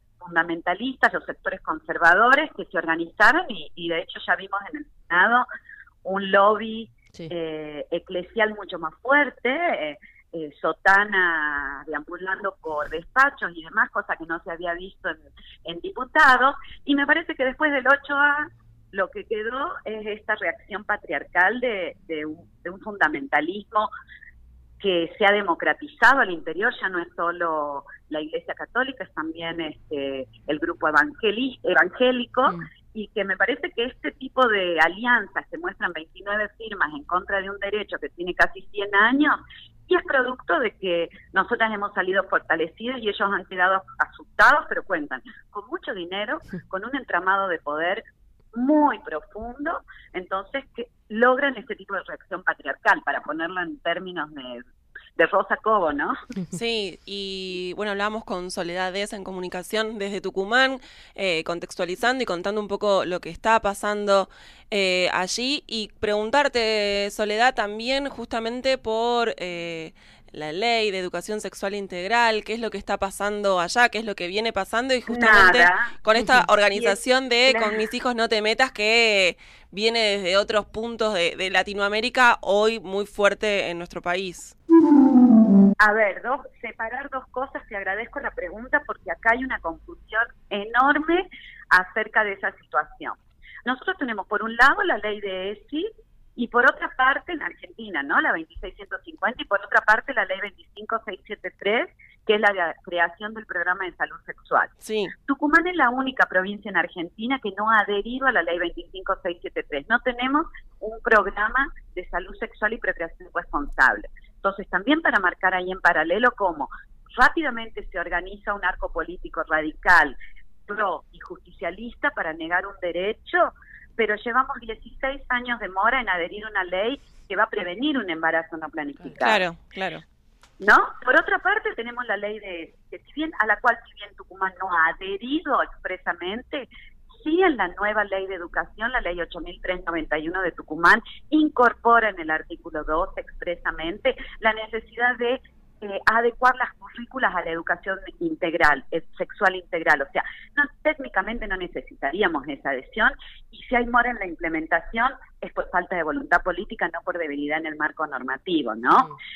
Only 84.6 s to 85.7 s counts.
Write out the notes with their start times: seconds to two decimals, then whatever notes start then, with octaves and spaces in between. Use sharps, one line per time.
84.70 E4
84.81 D4
84.93 C4
85.11 B3
85.28 A3
85.46 G3